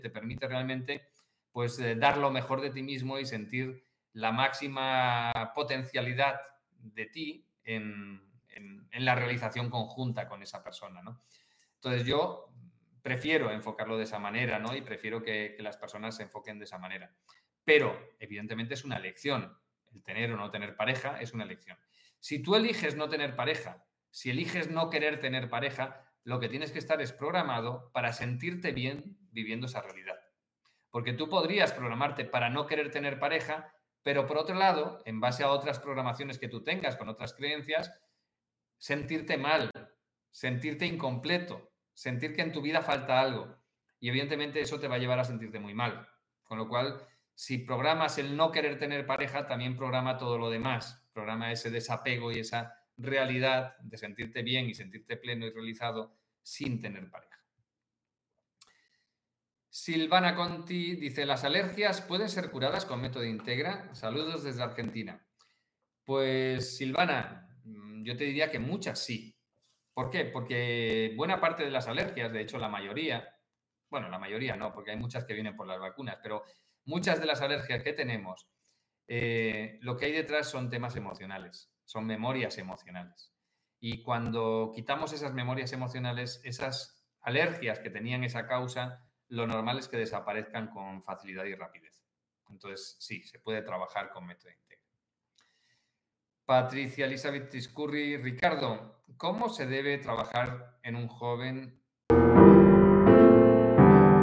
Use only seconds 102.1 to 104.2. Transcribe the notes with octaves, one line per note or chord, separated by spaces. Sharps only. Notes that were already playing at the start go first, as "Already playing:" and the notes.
Already playing: E1 E2 E3 A#3 F4
G1 F2 E3 G3
A#2 A3 C4
E2 D3 G3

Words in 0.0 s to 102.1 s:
te permite realmente pues eh, dar lo mejor de ti mismo y sentir la máxima potencialidad de ti en, la realización conjunta con esa persona, ¿no? Entonces yo prefiero enfocarlo de esa manera, ¿no? Y prefiero que, las personas se enfoquen de esa manera. Pero, evidentemente, es una elección. El tener o no tener pareja es una elección. Si tú eliges no tener pareja, si eliges no querer tener pareja, lo que tienes que estar es programado para sentirte bien viviendo esa realidad. Porque tú podrías programarte para no querer tener pareja, pero por otro lado, en base a otras programaciones que tú tengas con otras creencias, sentirte mal, sentirte incompleto, sentir que en tu vida falta algo. Y evidentemente eso te va a llevar a sentirte muy mal. Con lo cual, si programas el no querer tener pareja, también programa todo lo demás. Programa ese desapego y esa realidad de sentirte bien y sentirte pleno y realizado sin tener pareja. Silvana Conti dice, ¿las alergias pueden ser curadas con método Integra? Saludos desde Argentina. Pues Silvana, mm, yo te diría que muchas sí. ¿Por qué? Porque buena parte de las alergias, de hecho la mayoría, bueno, la mayoría no, porque hay muchas que vienen por las vacunas, pero muchas de las alergias que tenemos, eh, lo que hay detrás son temas emocionales, son memorias emocionales. Y cuando quitamos esas memorias emocionales, esas alergias que tenían esa causa, lo normal es que desaparezcan con facilidad y rapidez. Entonces, sí, se puede trabajar con método íntegro. Patricia Elizabeth Tiscurri, Ricardo, ¿cómo se debe trabajar en un joven